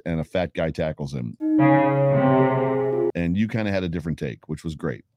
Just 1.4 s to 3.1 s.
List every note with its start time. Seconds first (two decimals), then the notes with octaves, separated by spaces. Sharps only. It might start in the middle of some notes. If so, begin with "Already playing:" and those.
Already playing: D#4
1.59 C#3 C#5
1.86 C#5
2.13 C3 C4
2.40 G#4
2.66 G#4
2.93 F4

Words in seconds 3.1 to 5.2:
And you kind of had a different take, which was great.